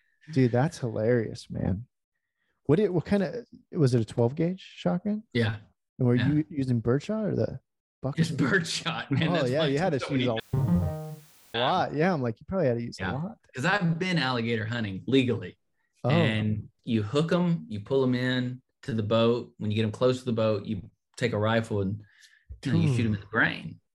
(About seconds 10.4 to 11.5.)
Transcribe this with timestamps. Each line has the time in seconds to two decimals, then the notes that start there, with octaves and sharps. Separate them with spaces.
10.53 C3
10.61 G#2
10.68 F3
10.75 F2
10.82 D#3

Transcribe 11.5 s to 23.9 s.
lot. Yeah, I'm like, you probably had to use Yeah. a lot. because I've been alligator hunting legally, Oh, and you hook them, you pull them in to the boat. When you get them close to the boat, you take a rifle and you, know, you shoot them in the brain.